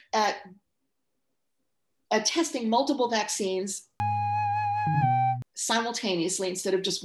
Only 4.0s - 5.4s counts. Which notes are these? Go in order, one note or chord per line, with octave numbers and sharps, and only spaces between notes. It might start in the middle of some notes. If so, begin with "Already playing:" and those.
Already playing: G#2 G#5
D#3
C#3
B2 G5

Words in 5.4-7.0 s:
simultaneously instead of just